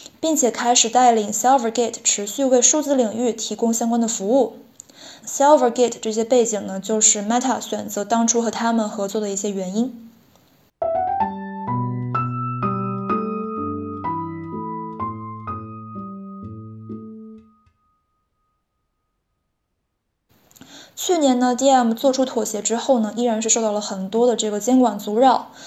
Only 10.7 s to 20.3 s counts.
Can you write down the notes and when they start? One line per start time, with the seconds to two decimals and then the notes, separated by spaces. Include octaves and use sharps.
10.82 E5
10.95 F#5
11.07 G5
11.20 G3 A5
11.67 B2 B5
12.15 B2 E6
12.62 G3 D#6
13.09 A3 D#6
13.57 G2
14.04 E3 B5
14.52 A3
15.00 A2 C6
15.47 A2 D#6
15.95 G3
16.42 A2
16.89 A3